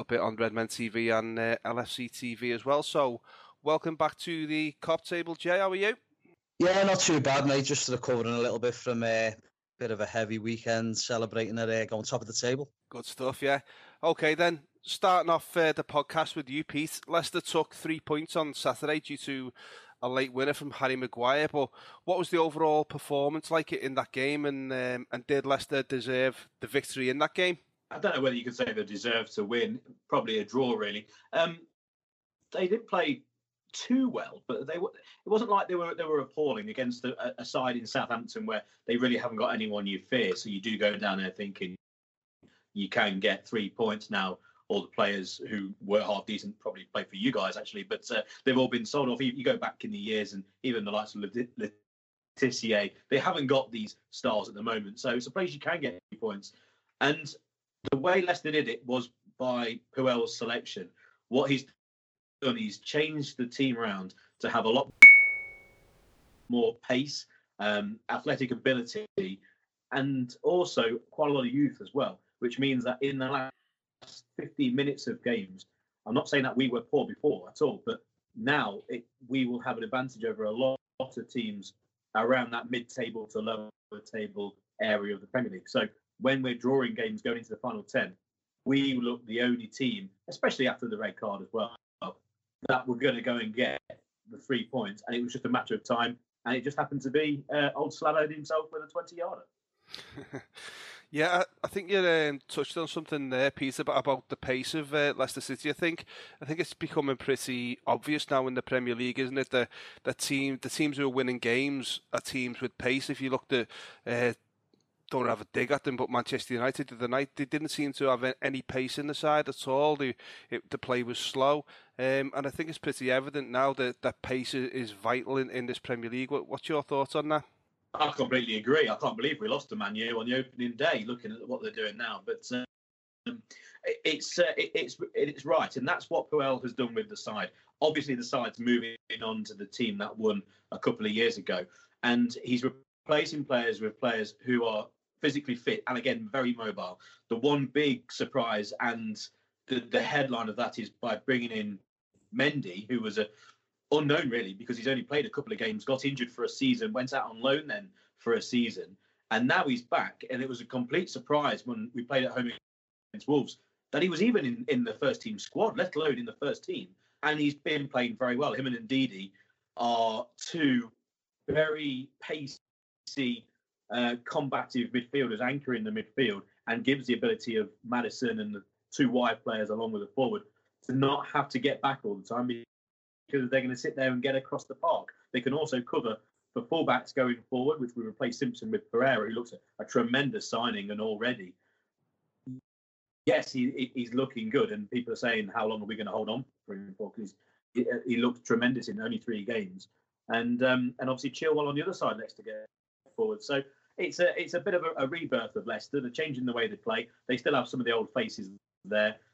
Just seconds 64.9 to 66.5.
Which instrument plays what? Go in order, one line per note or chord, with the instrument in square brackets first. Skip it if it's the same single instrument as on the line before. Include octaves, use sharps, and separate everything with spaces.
[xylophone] C#7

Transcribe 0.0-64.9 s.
bit on Redmen TV and uh, LFC TV as well. So, welcome back to the Kop Table, Jay. How are you? Yeah, not too bad, mate. Just recovering a little bit from a bit of a heavy weekend, celebrating it, uh, on top of the table. Good stuff, yeah. Okay, then starting off uh, the podcast with you, Pete. Leicester took three points on Saturday due to a late winner from Harry Maguire. But what was the overall performance like in that game, and um, and did Leicester deserve the victory in that game? I don't know whether you could say they deserve to win. Probably a draw, really. Um, they didn't play too well, but they were. It wasn't like they were they were appalling against a, a side in Southampton where they really haven't got anyone you fear. So you do go down there thinking you can get three points now. All the players who were half decent probably play for you guys actually, but uh, they've all been sold off. You, you go back in the years, and even the likes of Le- Letitia, they haven't got these stars at the moment. So it's a place you can get three points. And the way Leicester did it was by Puel's selection. What he's done, he's changed the team around to have a lot